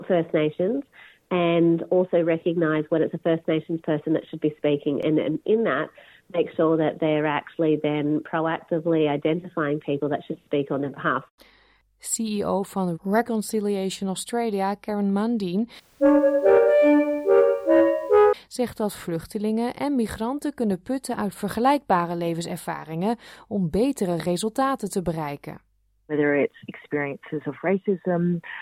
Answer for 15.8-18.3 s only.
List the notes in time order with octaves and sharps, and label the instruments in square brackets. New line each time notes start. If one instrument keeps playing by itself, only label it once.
[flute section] D4 C#5
C#5
G4 A#4 C#5 D5
D5
D4
G4 A#4 C#5
E4 C#5 D#5
G#4 B4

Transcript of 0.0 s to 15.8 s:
First Nations and also recognize when it's a First Nations person that should be speaking. And, and in that, make sure that they're actually then proactively identifying people that should speak on their behalf. CEO van Reconciliation Australia, Karen Mundine,